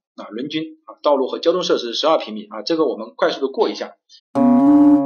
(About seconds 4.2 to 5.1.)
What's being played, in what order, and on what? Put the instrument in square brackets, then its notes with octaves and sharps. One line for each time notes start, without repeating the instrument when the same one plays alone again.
[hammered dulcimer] C#3 [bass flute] B3
[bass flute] C#4
D4